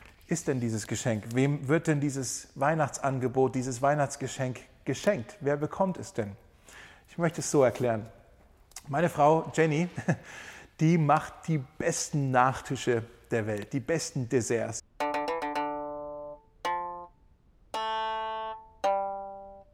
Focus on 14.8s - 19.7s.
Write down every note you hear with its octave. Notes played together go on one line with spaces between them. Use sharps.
D3
D3
E3
D3
D3
F3
A3
G3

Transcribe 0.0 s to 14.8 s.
ist denn dieses Geschenk? Wem wird denn dieses Weihnachtsangebot, dieses Weihnachtsgeschenk geschenkt. Wer bekommt es denn? Ich möchte es so erklären. Meine Frau Jenny, die macht die besten Nachtische, der Welt, die besten Desserts.